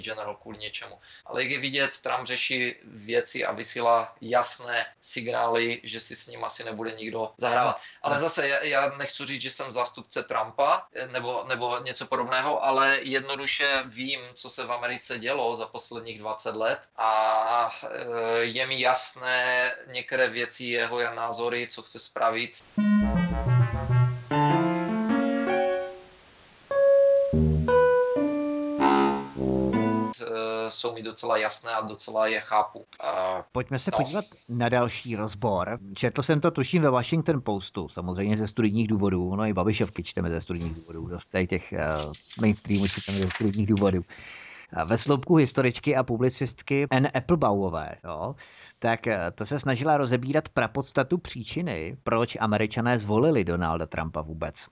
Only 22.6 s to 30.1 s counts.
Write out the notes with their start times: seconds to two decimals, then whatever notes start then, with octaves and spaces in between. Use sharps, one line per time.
22.78 G#3
23.01 B1
23.14 F3
23.30 B1
23.46 B2
23.59 A#2
23.73 D2
23.89 B2
24.31 D3 A5
24.49 F3 E4 F4
24.88 A3
25.09 A#3 C#4
25.47 F#4 C#5 G5
26.71 C#5
27.33 D#2
27.68 B4
28.16 D4
28.79 C#2
29.36 C2
29.73 A2 B3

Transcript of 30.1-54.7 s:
e, jsou mi docela jasné a docela je chápu. Pojďme se no. podívat na další rozbor. Četl jsem to tuším ve Washington Postu, samozřejmě ze studijních důvodů, no i Babišovky čteme ze studijních důvodů, dost těch uh, mainstreamů čteme ze studijních důvodů. Ve sloupku historičky a publicistky N. Applebauové, jo, tak eh, to se snažila rozebírat prapodstatu příčiny, proč američané zvolili Donalda Trumpa vůbec.